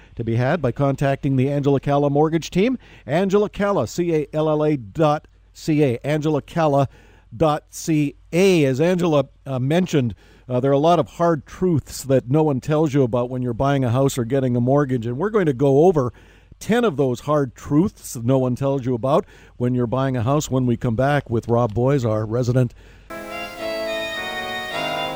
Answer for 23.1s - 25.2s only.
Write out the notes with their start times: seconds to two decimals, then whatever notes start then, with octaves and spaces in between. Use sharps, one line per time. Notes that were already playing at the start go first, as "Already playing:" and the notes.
Already playing: G#3 C4 E4
23.30 F5
23.58 A3 C#4 E4 E5
23.86 D#5
24.15 A2 F#3 A#3
24.72 D#3 G#3 C4 E4 F5